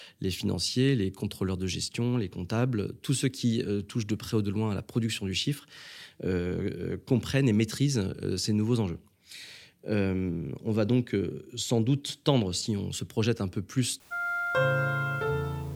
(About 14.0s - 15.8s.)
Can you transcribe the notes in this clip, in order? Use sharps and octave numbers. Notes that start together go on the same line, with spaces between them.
F5
A2 C#3 C5
E2 C#3 A4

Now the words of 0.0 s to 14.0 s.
les financiers, les contrôleurs de gestion, les comptables, tous ceux qui euh, touchent de près ou de loin à la production du chiffre, euh, comprennent et maîtrisent ces nouveaux enjeux. Euh, on va donc euh, sans doute tendre, si on se projette un peu plus